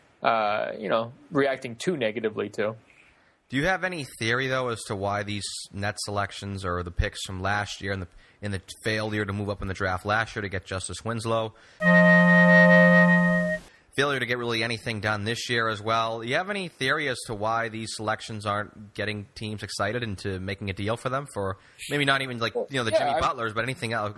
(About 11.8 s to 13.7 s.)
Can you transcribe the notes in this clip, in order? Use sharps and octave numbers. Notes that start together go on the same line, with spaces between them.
F3 D#5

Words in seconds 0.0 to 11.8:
uh, you know reacting too negatively to. Do you have any theory though as to why these net selections or the picks from last year and the in the failure to move up in the draft last year to get Justice Winslow,